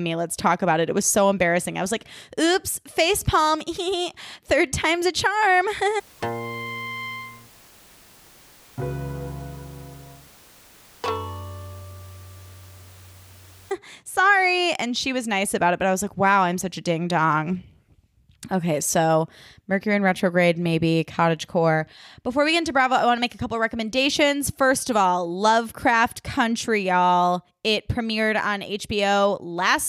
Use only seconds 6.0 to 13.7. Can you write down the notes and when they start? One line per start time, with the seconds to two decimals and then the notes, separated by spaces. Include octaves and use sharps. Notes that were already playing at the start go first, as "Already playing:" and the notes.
6.22 A#2 C6
8.78 C#2 C#3 E3 F#4 B4
11.04 F#2 A3 D4 B4 D5 A5 C#6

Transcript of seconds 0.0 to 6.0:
me. Let's talk about it. It was so embarrassing. I was like, oops, face palm. Third time's a charm.